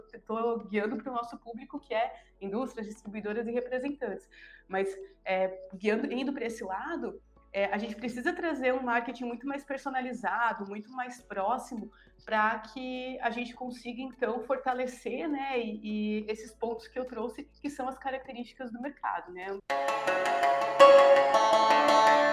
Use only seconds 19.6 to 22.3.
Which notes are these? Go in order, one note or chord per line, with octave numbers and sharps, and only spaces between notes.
C#3
A3
F#3
C#3
C#3
A3
F#3 C#4 C#5
C#3
C#3
A3
A3
D3
A3
D3